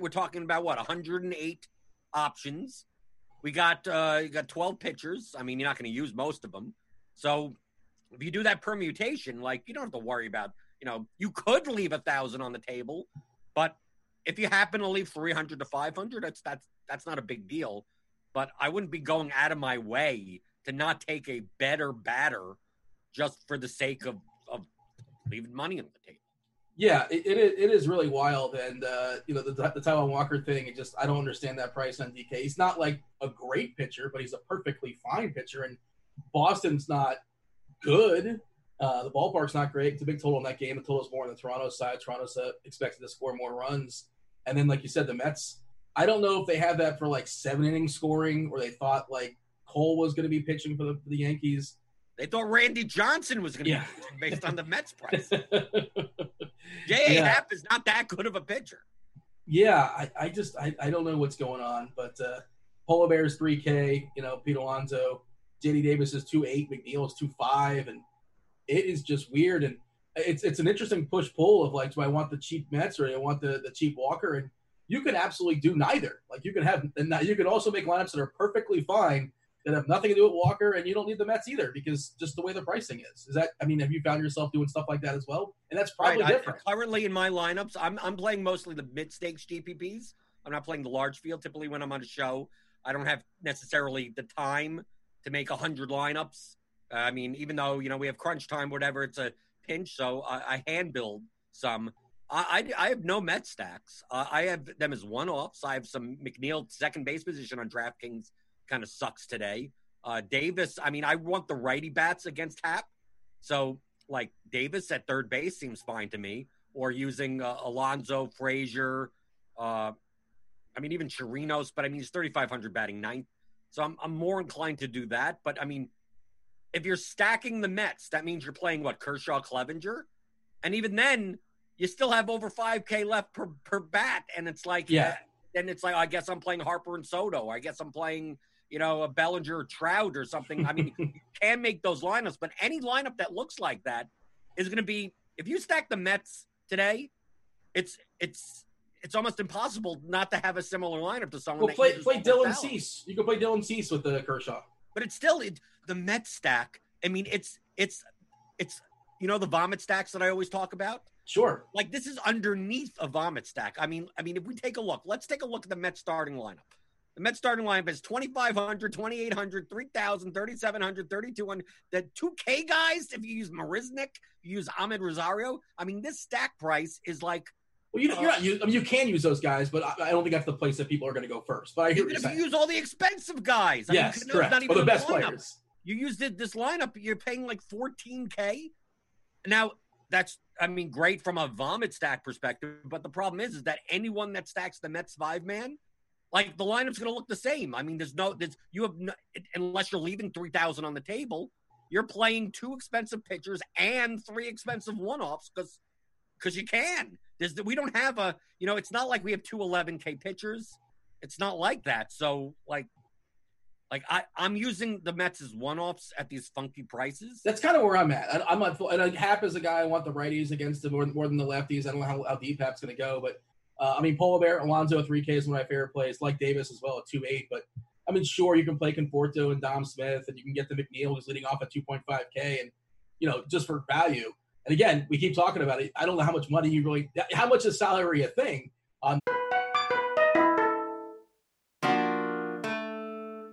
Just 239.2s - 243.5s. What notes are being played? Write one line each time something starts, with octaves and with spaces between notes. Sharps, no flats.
B4
F#5
D6
B4
D#5
E4
A4
F3 A#3 D4 F#4
A3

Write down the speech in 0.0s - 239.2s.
We're talking about what 108 options. We got uh you got 12 pitchers. I mean, you're not going to use most of them. So if you do that permutation, like you don't have to worry about, you know, you could leave a thousand on the table, but if you happen to leave 300 to 500, that's that's that's not a big deal. But I wouldn't be going out of my way to not take a better batter just for the sake of of leaving money on the table. Yeah, it, it, is, it is really wild, and uh, you know the, the Taijuan Walker thing. It just I don't understand that price on DK. He's not like a great pitcher, but he's a perfectly fine pitcher. And Boston's not good. Uh, the ballpark's not great. It's a big total in that game. The total's more on the Toronto side. Toronto's uh, expected to score more runs, and then like you said, the Mets. I don't know if they had that for like seven inning scoring, or they thought like Cole was going to be pitching for the, for the Yankees. They thought Randy Johnson was going to Yeah. be based on the Mets price. J.A. Yeah. Happ is not that good of a pitcher. Yeah, I, I just I, I don't know what's going on, but uh, Polar Bears three K, you know, Pete Alonso, JD Davis is two eight, McNeil is two five, and it is just weird. And it's it's an interesting push pull of like, do I want the cheap Mets or do I want the the cheap Walker? And you can absolutely do neither. Like you can have and you can also make lineups that are perfectly fine that have nothing to do with Walker, and you don't need the Mets either because just the way the pricing is. Is that I mean, have you found yourself doing stuff like that as well? And that's probably Right, I- different. currently in my lineups, I'm I'm playing mostly the mid stakes GPPs. I'm not playing the large field. Typically, when I'm on a show, I don't have necessarily the time to make a hundred lineups. I mean, even though you know we have crunch time, whatever, it's a pinch. So I, I hand build some. I, I, I have no Met stacks. Uh, I have them as one offs. I have some McNeil second base position on DraftKings kind of sucks today. Uh, Davis, I mean, I want the righty bats against Happ. So, like, Davis at third base seems fine to me. Or using uh, Alonso, Frazier, uh, I mean, even Chirinos, but I mean, he's 3,500 batting ninth. So I'm, I'm more inclined to do that. But I mean, if you're stacking the Mets, that means you're playing what, Kershaw, Clevinger? And even then, you still have over 5K left per, per bat. And it's like, yeah. Uh, then it's like, I guess I'm playing Harper and Soto. I guess I'm playing, you know, a Bellinger or Trout or something. I mean, you can make those lineups, but any lineup that looks like that is going to be, if you stack the Mets today, it's, it's, it's almost impossible not to have a similar lineup to someone. Well, play play Dylan Cease. You can play Dylan Cease with the Kershaw. But it's still it, the Met stack. I mean, it's it's it's you know the vomit stacks that I always talk about. Sure. Like this is underneath a vomit stack. I mean, I mean, if we take a look, let's take a look at the Met starting lineup. The Met starting lineup is 2,500, 2,800, 3,000, 3,700, 3,200. The 2K guys, if you use Marisnick, you use Amed Rosario. I mean, this stack price is like well, you, are not. Uh, you, I mean, you can use those guys, but I, I, don't think that's the place that people are going to go first. But I hear Even if you use all the expensive guys, I yes, mean, correct. Not even or the best lineup. players. You used this lineup. You're paying like 14k. Now that's, I mean, great from a vomit stack perspective. But the problem is, is that anyone that stacks the Mets five man, like the lineup's going to look the same. I mean, there's no, there's you have no, unless you're leaving three thousand on the table, you're playing two expensive pitchers and three expensive one offs because because you can. There's we don't have a you know it's not like we have two 11k pitchers. It's not like that. So like like I I'm using the Mets as one offs at these funky prices. That's kind of where I'm at. I, am not and I, Happ is a guy I want the righties against him more, more than the lefties. I don't know how, how deep Happ's going to go, but uh, I mean Polar Bear Alonso 3K is one of my favorite plays. Like Davis as well at two eight. but I mean sure you can play Conforto and Dom Smith and you can get the McNeil who's leading off at 2.5K and you know just for value. And again, we keep talking about it. I don't know how much money you really, how much is salary a thing on